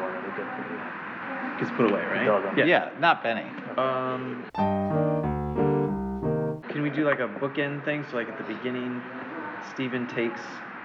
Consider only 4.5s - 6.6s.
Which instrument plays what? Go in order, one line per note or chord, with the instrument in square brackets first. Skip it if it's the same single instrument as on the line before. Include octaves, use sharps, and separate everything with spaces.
[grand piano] A5
G2 D#5 G5
D#3 A#3 D4
D2
D3 G3 A#3
C2
C3 D#3 A#3 D#4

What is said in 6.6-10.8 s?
can we do like a bookend thing? So like at the beginning, Steven takes